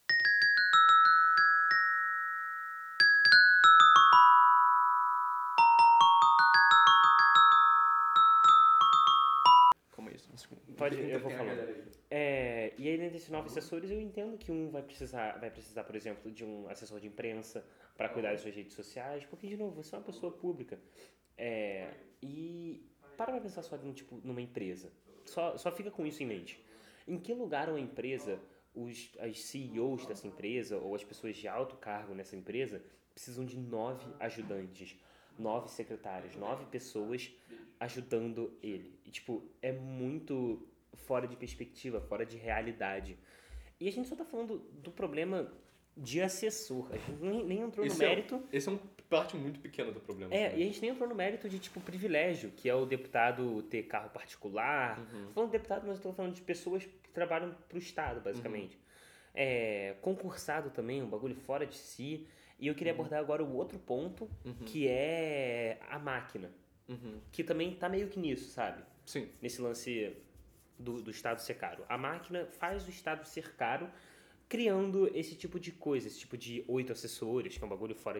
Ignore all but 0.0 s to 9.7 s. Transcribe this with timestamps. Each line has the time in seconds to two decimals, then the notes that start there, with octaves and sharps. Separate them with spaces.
0.09 A#6
0.20 A#6
0.25 G#6
0.42 G#6
0.57 F#6
0.73 E6
0.89 E6
1.05 F#6
1.38 G#6
1.71 A#6
3.00 G#6
3.25 G#6
3.32 F#6
3.64 E6
3.80 D#6
3.96 C#6
4.13 B5
5.58 A#5
5.79 A#5
6.01 C#6
6.22 D#6
6.39 F#6
6.54 G#6
6.71 E6
6.87 C#6
7.04 D#6
7.19 G#6
7.35 E6
7.52 D#6
8.16 E6
8.44 E6
8.48 D#6
8.81 C#6
8.93 D#6
9.07 C#6
9.46 B5